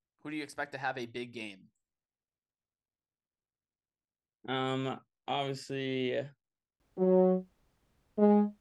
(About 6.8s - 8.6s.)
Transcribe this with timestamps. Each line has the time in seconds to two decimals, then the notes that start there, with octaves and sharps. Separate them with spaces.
6.98 F#3
8.18 G#3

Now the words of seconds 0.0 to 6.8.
Who do you expect to have a big game? Um, obviously,